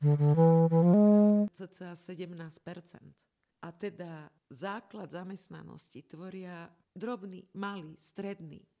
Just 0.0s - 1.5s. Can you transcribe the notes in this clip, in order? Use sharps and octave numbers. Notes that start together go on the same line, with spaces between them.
D3
D3
E3
E3
F3
G#3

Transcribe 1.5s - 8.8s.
cca 17% A teda základ zamestnanosti tvoria drobný, malý, stredný